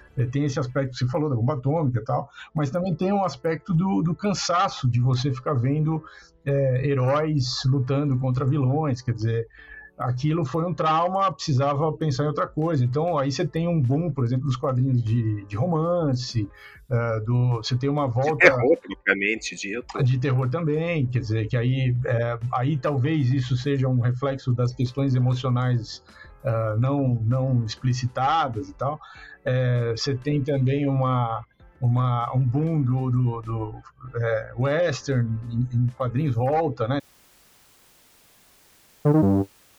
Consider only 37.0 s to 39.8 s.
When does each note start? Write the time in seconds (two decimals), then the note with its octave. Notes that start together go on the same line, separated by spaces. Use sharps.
39.05 D3
39.14 D#3
39.22 G2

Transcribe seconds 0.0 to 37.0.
é, tem esse aspecto que você falou da bomba atômica e tal, mas também tem um aspecto do, do cansaço de você ficar vendo é, heróis lutando contra vilões, quer dizer, aquilo foi um trauma, precisava pensar em outra coisa. Então, aí você tem um boom, por exemplo, dos quadrinhos de, de romance, uh, do, você tem uma volta... De terror, propriamente dito. De terror também, quer dizer, que aí, é, aí talvez isso seja um reflexo das questões emocionais uh, não, não explicitadas e tal. É, você tem também uma uma, um boom do, do, do é, western em, em, quadrinhos volta, né?